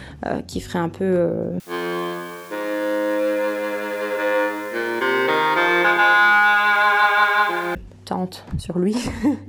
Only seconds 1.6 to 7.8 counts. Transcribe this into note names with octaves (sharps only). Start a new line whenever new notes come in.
F2
G#2
G#2
A#2
C3
D#3
F3
G#3
G#3
F3